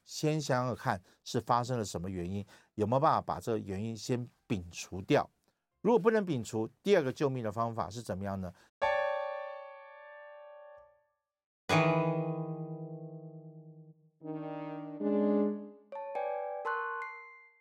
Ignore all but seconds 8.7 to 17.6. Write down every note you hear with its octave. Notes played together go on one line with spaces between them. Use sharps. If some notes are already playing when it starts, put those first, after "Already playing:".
C#5 D5 G5 A5
D#3 E3 G#4 B4
D#3 D4
G#3 C#4 D4
C#5 A5
B4 D5 G5 G#5
A#4 A5 C6 C#6 F#6
C7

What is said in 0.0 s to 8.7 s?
先想想看是发生了什么原因，有没有办法把这个原因先摒除掉？如果不能摒除，第二个救命的方法是怎么样呢？